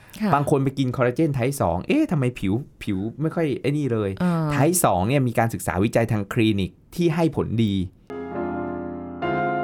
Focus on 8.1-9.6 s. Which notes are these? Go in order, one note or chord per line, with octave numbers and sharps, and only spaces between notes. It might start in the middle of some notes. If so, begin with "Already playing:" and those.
Already playing: F2 C3 G#3 F4 G#4 F5 G#5
F2 C3 G#3 D4 F4
D3 G#3 C4 E4 F4 F5